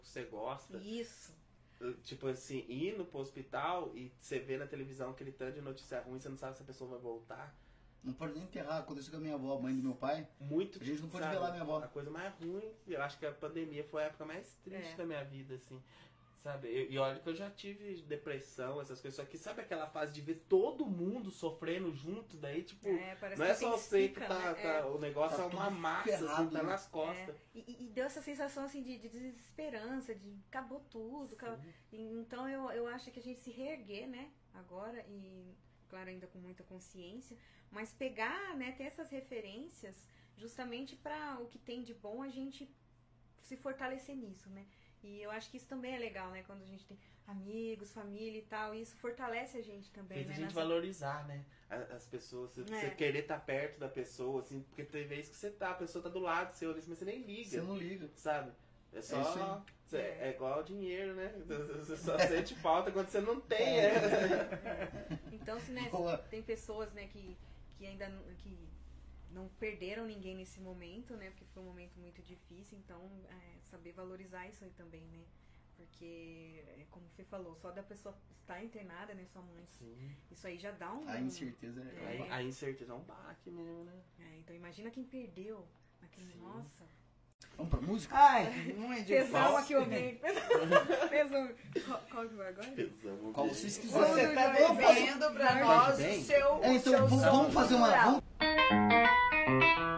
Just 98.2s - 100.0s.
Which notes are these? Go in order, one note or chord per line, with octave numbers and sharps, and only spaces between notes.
D#4
C5
G#2
A#3
B4
D#4
C3
E4
E3